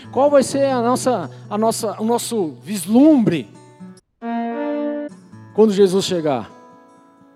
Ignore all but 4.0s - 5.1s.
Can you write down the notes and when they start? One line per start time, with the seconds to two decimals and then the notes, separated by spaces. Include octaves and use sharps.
4.23 A#3
4.54 D4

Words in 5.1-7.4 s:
quando Jesus chegar?